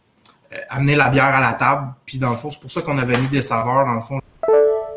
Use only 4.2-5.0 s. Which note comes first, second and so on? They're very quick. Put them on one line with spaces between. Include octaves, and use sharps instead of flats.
E5 A4 D5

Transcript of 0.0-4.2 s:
euh, amené la bière à la table. Puis dans le fond, c'est pour ça qu'on avait mis des saveurs, dans le fond,